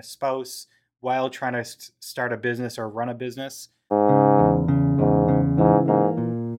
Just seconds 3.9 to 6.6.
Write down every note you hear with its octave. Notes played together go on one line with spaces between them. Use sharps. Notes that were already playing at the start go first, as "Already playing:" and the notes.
Already playing: G#2
C#3
E2
C#3
E2 G#2
C#3
G#2 E3
G#2 A#3
A#2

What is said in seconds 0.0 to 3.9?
spouse while trying to s- start a business or run a business.